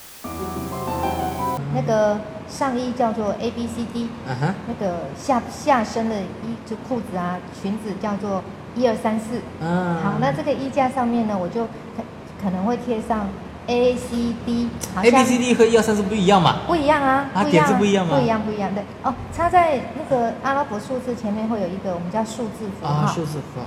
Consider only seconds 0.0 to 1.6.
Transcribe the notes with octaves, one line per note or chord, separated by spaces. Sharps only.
E2 D6
F#3
C3
C4 C6
E2 A5
F#3 G5
C3 F#5
C4 B5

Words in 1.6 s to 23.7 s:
那个上衣叫做 A B C D，那个下下身的衣就裤子啊裙子叫做一二三四。嗯，好，那这个衣架上面呢，我就可可能会贴上 A C D，好 A 像 B C D 和一二三四不一样嘛？不一样啊，啊不一样点字不一样吗不一样，不一样，对哦，插在那个阿拉伯数字前面会有一个我们叫数字符号，啊，数字符号。